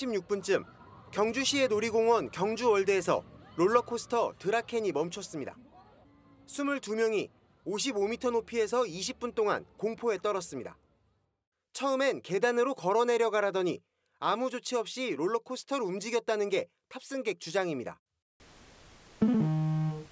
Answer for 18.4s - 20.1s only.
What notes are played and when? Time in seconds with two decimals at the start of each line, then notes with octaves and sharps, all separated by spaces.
19.22 A3
19.28 B3
19.34 A3
19.40 D#3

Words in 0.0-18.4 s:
36분쯤 경주시의 놀이공원 경주월드에서 롤러코스터 드라켄이 멈췄습니다. 22명이 55m 높이에서 20분 동안 공포에 떨었습니다. 처음엔 계단으로 걸어 내려가라더니 아무 조치 없이 롤러코스터를 움직였다는 게 탑승객 주장입니다.